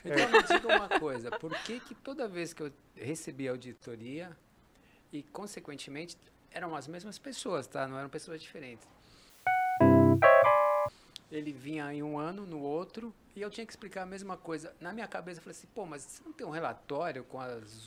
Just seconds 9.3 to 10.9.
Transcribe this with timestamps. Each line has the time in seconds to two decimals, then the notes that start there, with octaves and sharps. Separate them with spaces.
9.47 F#5
9.80 G2 C3 E4
10.22 C5 C#5 D#5 E5 G5
10.44 D5 G#5 B5 C6 D6